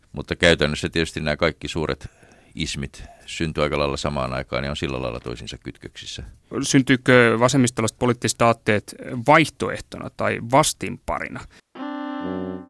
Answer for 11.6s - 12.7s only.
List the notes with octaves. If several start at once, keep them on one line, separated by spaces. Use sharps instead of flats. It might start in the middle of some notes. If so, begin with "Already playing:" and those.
C4 D4
F#2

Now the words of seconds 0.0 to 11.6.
Mutta käytännössä tietysti nämä kaikki suuret ismit syntyy aika lailla samaan aikaan ja on sillä lailla toisinsa kytköksissä. Syntyykö vasemmistolaiset poliittiset aatteet vaihtoehtona tai vastinparina